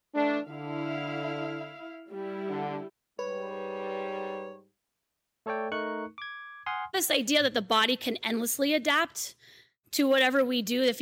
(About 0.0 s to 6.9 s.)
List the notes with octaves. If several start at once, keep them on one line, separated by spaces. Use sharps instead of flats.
E3 A3 D4
D3 E4 F5
G3 E4
D3
G#2 G3 B4 C#5
A3 A4 C#5 D5 G5
A3 D#4 A#4 C#6 F#6 C#7
D6 G#6
F#5 G#5 C6 D#6 F6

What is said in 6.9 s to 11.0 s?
this idea that the body can endlessly adapt to whatever we do. If